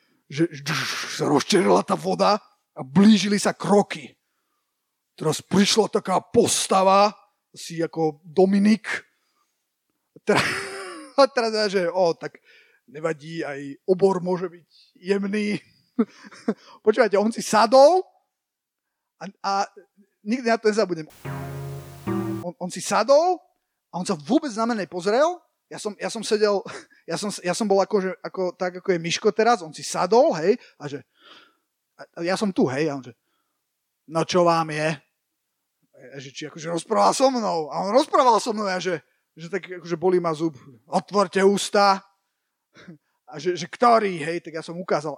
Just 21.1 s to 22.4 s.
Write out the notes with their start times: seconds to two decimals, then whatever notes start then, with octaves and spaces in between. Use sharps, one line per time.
21.25 F2 C#3
22.07 A#2 G3 E4 F#4 A#5 D6